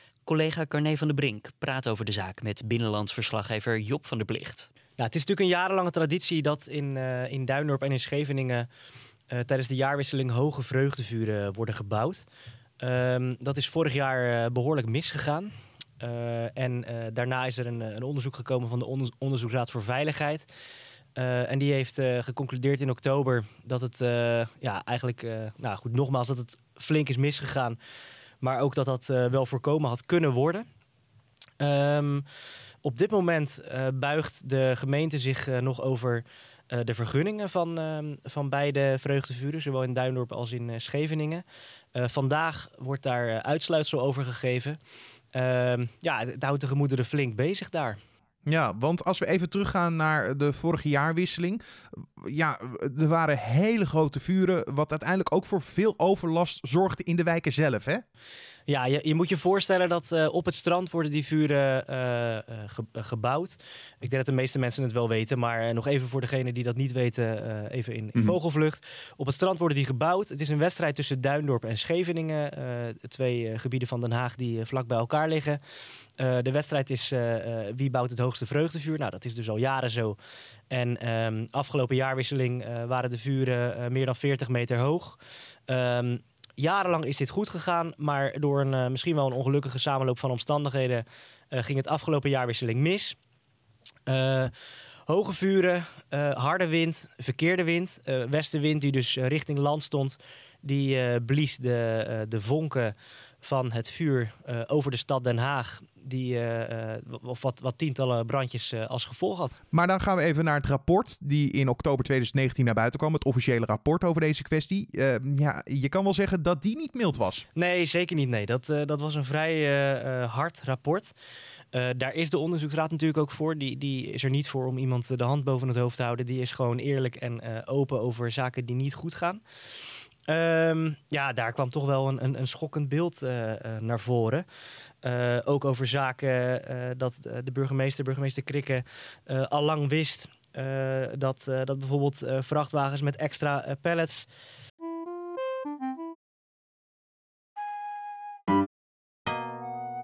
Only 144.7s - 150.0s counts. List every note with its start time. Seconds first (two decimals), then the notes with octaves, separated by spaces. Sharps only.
144.81 E4
145.06 F4
145.37 C5
145.65 D4
145.80 C4
145.98 E4
147.56 G#5
148.48 G2 B5
149.26 B2 A#3 D#5
149.61 F#5